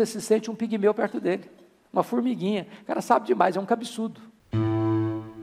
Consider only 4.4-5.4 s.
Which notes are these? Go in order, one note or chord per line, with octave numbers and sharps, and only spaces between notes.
A2 E4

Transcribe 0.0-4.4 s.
se sente um pigmeu perto dele, uma formiguinha. O cara sabe demais, é um cabeçudo,